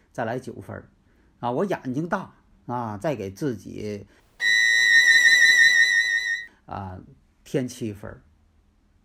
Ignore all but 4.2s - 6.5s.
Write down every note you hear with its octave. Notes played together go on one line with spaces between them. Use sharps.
A#6 B6